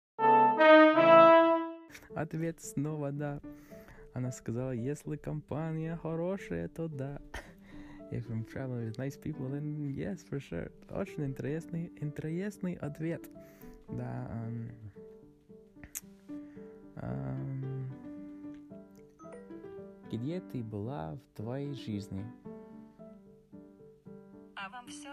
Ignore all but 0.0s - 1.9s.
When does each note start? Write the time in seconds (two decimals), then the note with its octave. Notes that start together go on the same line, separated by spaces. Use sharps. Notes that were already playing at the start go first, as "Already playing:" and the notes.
0.19 C#3 G#3 B3 A4
0.57 D#4
0.95 C#3 E3 A3 E4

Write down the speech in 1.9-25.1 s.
ответ снова, да. Она сказала, если компания хорошая, то да. If I'm traveling with nice people, then yes, for sure. Очень интересный, интересный ответ. Да. Um, um, где ты была в твоей жизни? А вам все